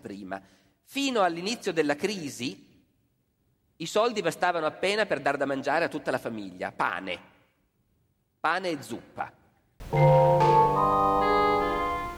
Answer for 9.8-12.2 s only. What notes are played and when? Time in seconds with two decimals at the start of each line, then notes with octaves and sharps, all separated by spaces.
9.93 D3 F3 G5 A#5 C7
10.40 G2 C#4 A4 A#4 A5
10.76 D#5 G5 B5 C6
11.21 G#4
11.61 F4